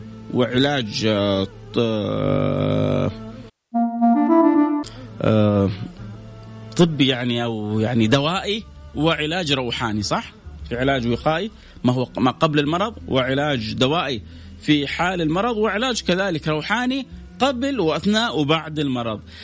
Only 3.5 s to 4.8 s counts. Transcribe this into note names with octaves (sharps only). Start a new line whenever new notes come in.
A#3
A#3
D4
E4
D4
D4